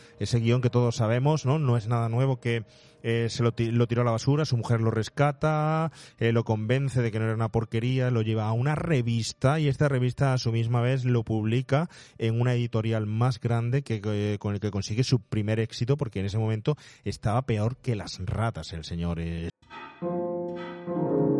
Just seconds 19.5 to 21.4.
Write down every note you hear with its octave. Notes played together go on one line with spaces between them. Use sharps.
F3
F3
D#3
C#3
D#3